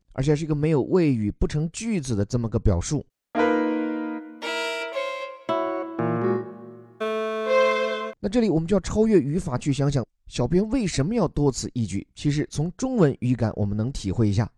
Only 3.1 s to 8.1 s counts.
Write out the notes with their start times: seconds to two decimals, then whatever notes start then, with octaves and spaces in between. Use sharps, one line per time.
3.35 A#3 D#4 F4 A#4 B4
4.41 E4 A#4
4.93 C5 C#5
5.49 E4 F#4 C#5
5.99 A#2 E3
6.22 G#3 F#4
7.01 A3
7.49 C5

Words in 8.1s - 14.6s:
那这里我们就要超越语法去想想，小编为什么要多此一举？其实从中文语感我们能体会一下。